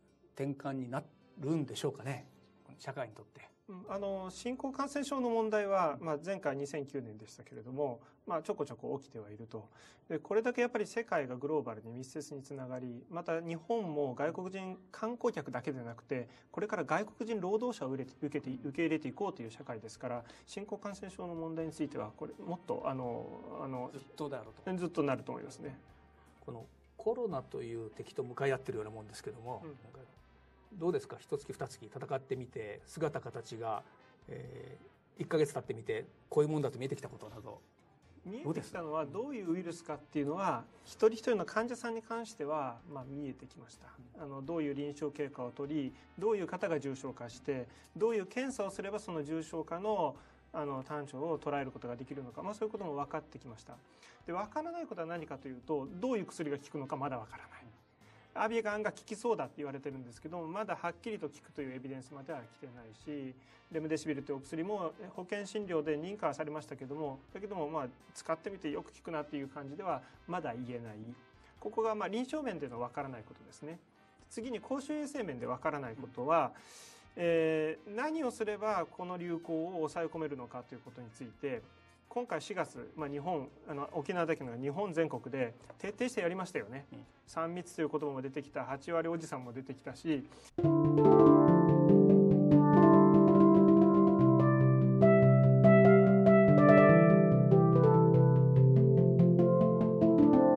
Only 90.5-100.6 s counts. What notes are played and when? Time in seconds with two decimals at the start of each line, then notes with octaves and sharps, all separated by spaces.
90.58 F4
90.64 D3 E4
90.85 D3
90.98 A4
91.05 A3 G4
91.12 F4
91.19 E4
91.26 D3 D4
91.48 F3
91.69 D3
91.89 G3
92.10 G3
92.31 D3
92.51 D3 D4
92.73 G3 F4
92.83 E4
92.93 G3
93.14 G3 E4
93.28 F4
93.35 G3
93.40 E4
93.55 G3 F4
93.68 E4
93.77 G3 F4
93.94 G3 E4
94.07 F4
94.19 C3 E4
94.40 C3 D5
94.60 C3
94.82 G3
95.01 G3 E5
95.23 C3
95.43 C3
95.64 G3 E5
95.85 G3 F5
96.07 G3
96.26 G3 E5
96.48 D3
96.58 D5
96.69 G3 E5
96.77 D5
96.89 E3
97.10 G3
97.32 C3
97.51 E3 G4
97.73 C3 B4
97.84 A4
97.94 E3
98.14 C3 B4
98.36 C3
98.56 C3
98.76 A3
98.97 F3
99.19 F3
99.39 A3 F4
99.61 A3
99.81 A3
100.01 A3 E4
100.18 A3 D4
100.33 C4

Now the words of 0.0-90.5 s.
転換になるんでしょうかね社会にとって。あの新興感染症の問題は、まあ、前回2009年でしたけれども、まあ、ちょこちょこ起きてはいると。でこれだけやっぱり世界がグローバルに密接につながりまた日本も外国人観光客だけでなくてこれから外国人労働者を受けて受け入れていこうという社会ですから新興感染症の問題についてはこれもっとあのあのずっとだろうと。ずっとなると思いますね。このコロナという敵と向かい合ってるようなもんですけども、うんどうですか？一月二月戦ってみて姿形が、えー、1か月経ってみてこういうもんだと見えてきたことなど。見えてきたのはどういうウイルスかっていうのは一人一人の患者さんに関しては、まあ、見えてきました。あのどういう臨床経過を取りどういう方が重症化してどういう検査をすればその重症化のあの短所を捉えることができるのか、まあ、そういうことも分かってきました。で分からないことは何かというとどういう薬が効くのかまだ分からないアビガンが効きそうだって言われてるんですけどまだはっきりと効くというエビデンスまでは来てないしレムデシビルというお薬も保険診療で認可はされましたけどもだけどもまあ使ってみてよく効くなっていう感じではまだ言えない。ここがまあ臨床面での分からないことですね。次に公衆衛生面で分からないことは、えー、何をすればこの流行を抑え込めるのかということについて 今回4月、まあ、日本あの沖縄だけの日本全国で徹底してやりましたよね、うん、3密という言葉も出てきた8割おじさんも出てきたし、